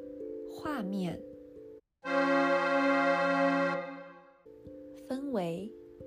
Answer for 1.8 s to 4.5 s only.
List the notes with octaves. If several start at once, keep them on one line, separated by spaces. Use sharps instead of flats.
F3 C#4 C5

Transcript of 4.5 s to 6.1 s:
氛围、